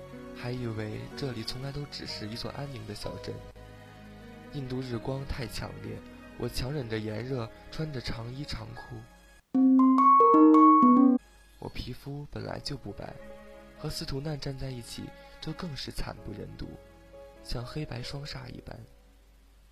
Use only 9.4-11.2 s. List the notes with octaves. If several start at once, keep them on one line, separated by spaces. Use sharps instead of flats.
C4
C6
C#6
A#4
D#4
C#6
B3
C#4